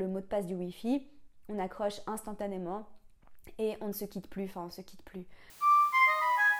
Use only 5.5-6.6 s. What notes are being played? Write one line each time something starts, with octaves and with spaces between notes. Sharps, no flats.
D6
C6
D#5
B5
G#5